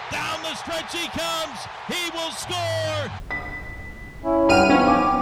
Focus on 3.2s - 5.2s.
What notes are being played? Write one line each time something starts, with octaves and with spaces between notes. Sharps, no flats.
B6
C#4 E4
G2 F#5 G5 B5 F6 D#7
F3 B3 C#4 D#4
G5 D6